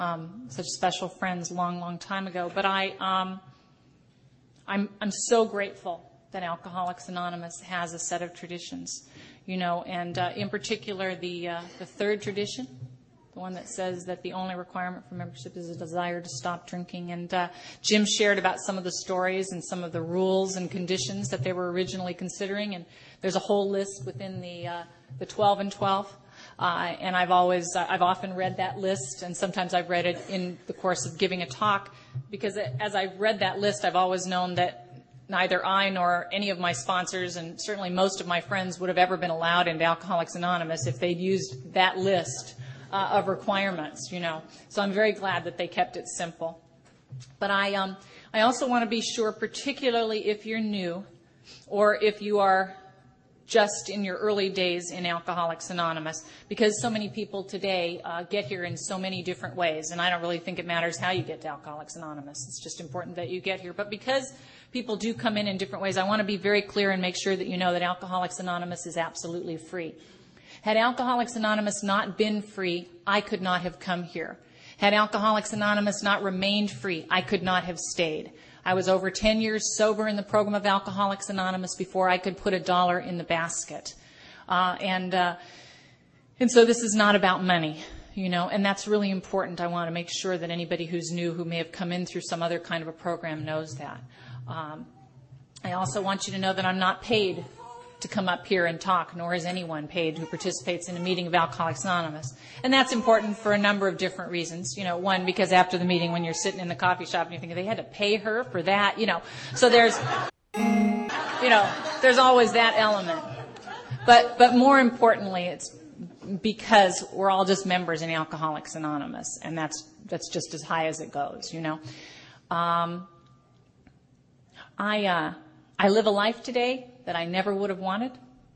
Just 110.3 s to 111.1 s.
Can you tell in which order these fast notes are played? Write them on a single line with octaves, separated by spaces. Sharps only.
G#4 G#3 A#3